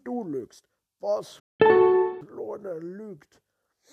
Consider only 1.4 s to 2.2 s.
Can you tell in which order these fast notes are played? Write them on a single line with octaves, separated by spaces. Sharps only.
A4 A5 F#4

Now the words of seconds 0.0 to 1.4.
du lügst. Boss